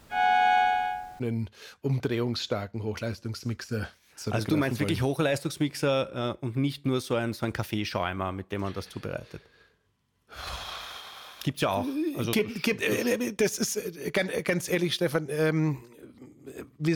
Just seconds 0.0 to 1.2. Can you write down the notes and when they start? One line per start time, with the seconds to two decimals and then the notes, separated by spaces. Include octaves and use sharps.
0.12 F#5 G#5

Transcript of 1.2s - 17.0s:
einen umdrehungsstarken Hochleistungsmixer also du meinst wirklich Hochleistungsmixer äh, und nicht nur so ein, so ein Kaffeeschäumer, mit dem man das zubereitet? Gibt es ja auch. Also, gibt, gibt, äh, das ist äh, ganz, ganz ehrlich, Stefan. Ähm, wir